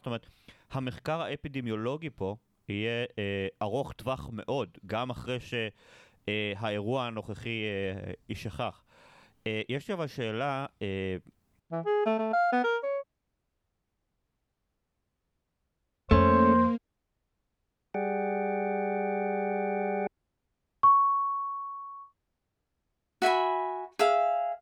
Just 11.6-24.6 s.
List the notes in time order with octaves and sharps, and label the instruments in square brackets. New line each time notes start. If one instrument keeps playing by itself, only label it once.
[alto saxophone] E3
G#4
A3
A3
F5
B3
A#4
C#5
[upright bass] F2 [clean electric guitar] A3 C#4 [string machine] A#3 [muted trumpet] C5
[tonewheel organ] G3 G#4 D5 F#5 G5
[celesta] C#6
[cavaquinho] F#4 E5 G#5 B5
G#4 E5 F5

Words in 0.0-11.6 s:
זאת אומרת, המחקר האפידמיולוגי פה יהיה אה, ארוך טווח מאוד, גם אחרי שהאירוע הנוכחי אה, יישכח. אה, יש לי אבל שאלה אה,